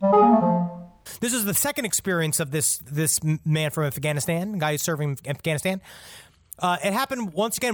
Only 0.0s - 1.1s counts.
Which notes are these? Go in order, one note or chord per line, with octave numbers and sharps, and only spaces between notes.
G3
G#4
A#3
A3
F3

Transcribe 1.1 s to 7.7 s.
This is the second experience of this this man from Afghanistan, guy who's serving Afghanistan. Uh, it happened once again.